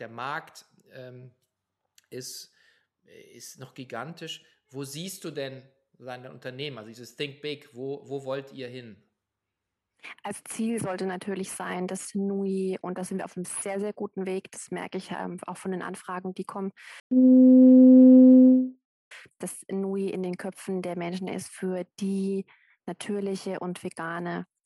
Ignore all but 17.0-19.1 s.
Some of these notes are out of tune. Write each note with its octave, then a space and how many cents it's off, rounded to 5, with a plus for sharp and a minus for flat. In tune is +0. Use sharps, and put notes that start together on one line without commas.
C4 -35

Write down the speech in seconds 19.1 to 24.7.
dass NUI in den Köpfen der Menschen ist für die natürliche und vegane